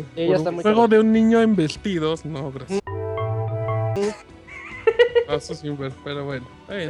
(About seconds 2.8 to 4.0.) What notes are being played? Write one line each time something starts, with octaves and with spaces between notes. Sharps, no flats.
G2 E4 A4 G5 B5
A2
B2 E4 A4 G5 B5
A2